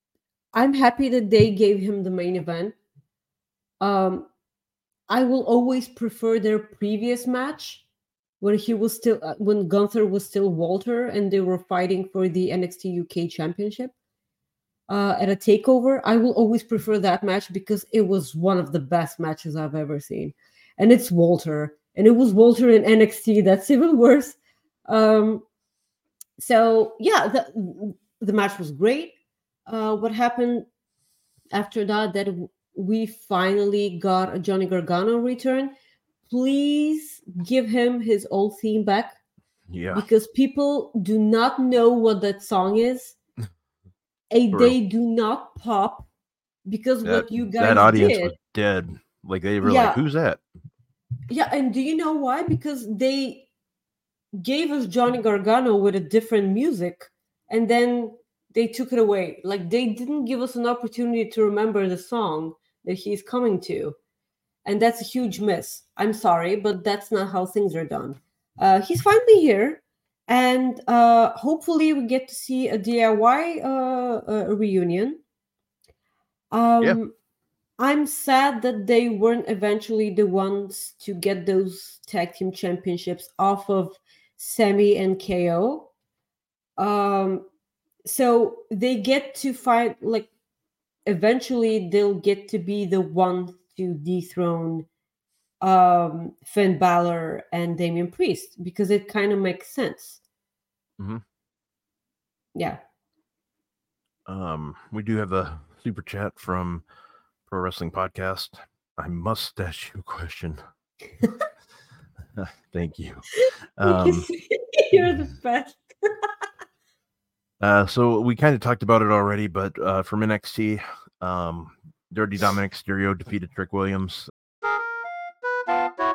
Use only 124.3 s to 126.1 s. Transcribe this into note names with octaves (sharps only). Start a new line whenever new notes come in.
G#4 A#4
A#4
F5
B4
B3 F4 F5 A5
E4 F#4 C#5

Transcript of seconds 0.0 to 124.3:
I'm happy that they gave him the main event. Um, I will always prefer their previous match when he was still uh, when Gunther was still Walter and they were fighting for the NXT UK Championship uh, at a takeover. I will always prefer that match because it was one of the best matches I've ever seen, and it's Walter, and it was Walter in NXT. That's even worse. Um, so yeah, the the match was great. Uh, what happened after that? That we finally got a Johnny Gargano return please give him his old theme back. Yeah. Because people do not know what that song is. and they do not pop because that, what you guys that audience did, was dead. Like they were Yeah. like, "Who's that?" Yeah, and do you know why? Because they gave us Johnny Gargano with a different music and then they took it away. Like they didn't give us an opportunity to remember the song that he's coming to. And that's a huge miss. I'm sorry, but that's not how things are done. Uh, he's finally here, and uh, hopefully we get to see a DIY uh, reunion. Um, Yeah. I'm sad that they weren't eventually the ones to get those tag team championships off of Sami and KO. Um, so they get to fight like eventually they'll get to be the one to dethrone um Finn Balor and Damian Priest because it kind of makes sense. Mhm. Yeah. Um, we do have a super chat from Pro Wrestling Podcast. I must ask you a question. Thank you. Um, You're the best. Uh, so we kind of talked about it already, but uh, from NXT, um, Dirty Dominik Mysterio defeated Trick Williams.